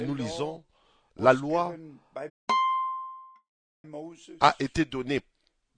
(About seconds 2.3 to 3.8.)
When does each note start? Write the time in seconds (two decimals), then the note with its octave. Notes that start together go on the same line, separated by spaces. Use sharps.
2.49 C6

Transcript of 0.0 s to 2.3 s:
nous lisons, la loi